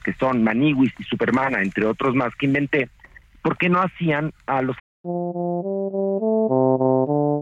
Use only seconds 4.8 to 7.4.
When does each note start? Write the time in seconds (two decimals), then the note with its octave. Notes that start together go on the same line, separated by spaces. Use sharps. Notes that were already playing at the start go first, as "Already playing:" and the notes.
5.05 F3
5.33 F3
5.63 G3
5.91 G3
6.20 A3
6.49 C3
6.78 C3
7.07 D3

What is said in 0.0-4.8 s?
que son Maniwis y Supermana, entre otros más que inventé, ¿por qué no hacían a los